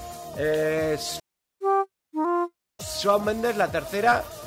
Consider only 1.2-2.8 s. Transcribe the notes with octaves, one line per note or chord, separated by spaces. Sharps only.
G4
D#4
F4